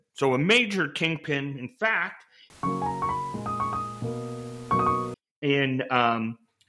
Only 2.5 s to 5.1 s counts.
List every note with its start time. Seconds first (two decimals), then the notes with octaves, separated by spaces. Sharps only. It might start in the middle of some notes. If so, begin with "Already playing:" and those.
2.63 C#3 F#3 A#3 C#6
2.82 G#5
2.86 A#5
3.02 C#6
3.09 B5
3.33 A#2 G#3
3.46 D#6
3.60 C#6
3.73 D#6
4.02 B2 A#3
4.71 B2 F#3 A#3 C#6
4.79 D#6
4.86 C#6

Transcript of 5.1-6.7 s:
in um,